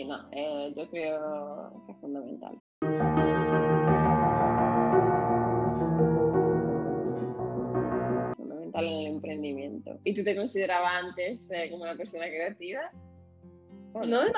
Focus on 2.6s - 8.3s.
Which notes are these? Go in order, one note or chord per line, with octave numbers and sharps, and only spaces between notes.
D#3 D#4
D#2
D#3 D#4
D#3
D#3 D#4
D#3
D#2
D#2
A#1
A#1
A#1
A#2
A#1 F#4
A#1
A#2
A#1
D#2
E3
D#2 A#4
E3
C#3 F#4
D#2
C#3
C#3
B2
B2
B1
B2
B1 D#4
B1
B2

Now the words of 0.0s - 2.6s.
no, eh, yo creo que es fundamental,